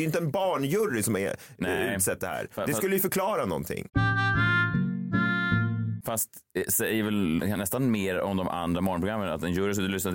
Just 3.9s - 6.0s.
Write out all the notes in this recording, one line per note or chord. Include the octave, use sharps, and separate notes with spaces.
A2 F3 A#3 C#4 G4
G4
A2 E3 G#3 C#4 F4
C#3 F#3 A#3
A#2 F#3 A3 C#4 F4
A2 F3 A#3